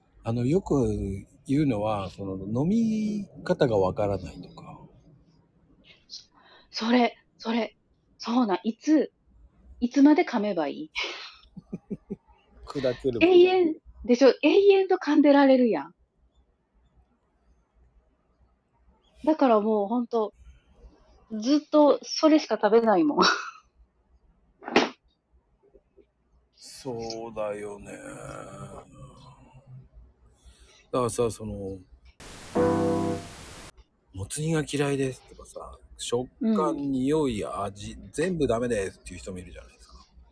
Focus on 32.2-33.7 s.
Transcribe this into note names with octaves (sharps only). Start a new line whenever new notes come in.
G2 E3 B3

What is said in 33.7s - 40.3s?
もつ煮が嫌いですとかさ、食感、うん匂い、味、全部ダメですっていう人もいるじゃないですか。